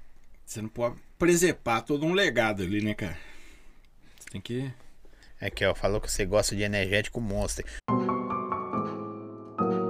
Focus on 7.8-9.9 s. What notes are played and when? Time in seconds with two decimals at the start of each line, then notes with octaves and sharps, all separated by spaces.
7.88 B2 G3 C4 C6
8.09 C#6
8.30 D6
8.52 C#6
8.73 A2 E3 G#3 C4 D6
9.58 A2 F#3 A#3 D#6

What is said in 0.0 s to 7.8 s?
você não pode presepar todo um legado ali, né, cara? Você tem que. É que ó, falou que você gosta de energético monster.